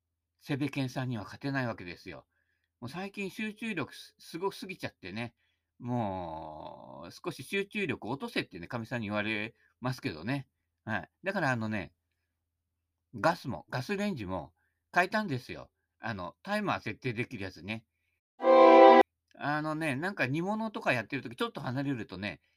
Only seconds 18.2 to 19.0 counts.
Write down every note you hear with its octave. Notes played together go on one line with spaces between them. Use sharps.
B3 E4 G4 C5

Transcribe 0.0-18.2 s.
セベケンさんには勝てないわけですよ。もう最近集中力すごすぎちゃってね、もう少し集中力落とせってね、かみさんに言われますけどね。はい。だからあのね、ガスも、ガスレンジも変えたんですよ。あの、タイマー設定できるやつね。